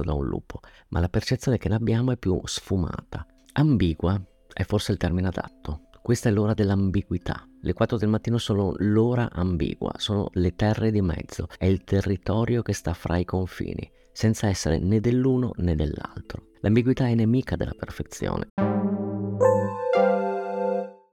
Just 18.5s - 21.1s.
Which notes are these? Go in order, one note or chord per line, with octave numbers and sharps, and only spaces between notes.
G#2 G3
B4 C5 A5
G3 G4 F5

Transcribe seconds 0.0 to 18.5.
da un lupo, ma la percezione che ne abbiamo è più sfumata. Ambigua è forse il termine adatto. Questa è l'ora dell'ambiguità. Le 4 del mattino sono l'ora ambigua, sono le terre di mezzo, è il territorio che sta fra i confini, senza essere né dell'uno né dell'altro. L'ambiguità è nemica della perfezione,